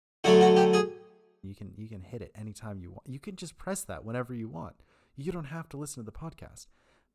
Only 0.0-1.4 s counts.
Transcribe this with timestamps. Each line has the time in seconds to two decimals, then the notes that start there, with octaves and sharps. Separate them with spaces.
0.24 D3 F#3 A3 F#4
0.41 F#4
0.57 G4
0.73 G#4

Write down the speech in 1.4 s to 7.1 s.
You can you can hit it anytime you want. You can just press that whenever you want. You don't have to listen to the podcast.